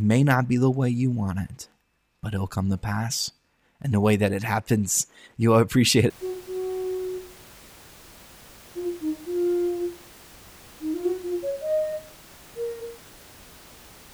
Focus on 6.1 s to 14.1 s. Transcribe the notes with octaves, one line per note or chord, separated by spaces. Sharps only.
F#4
F#4
F4
D#4
F4
D#4
F4
F#4
F4
C#5
D#5
A#4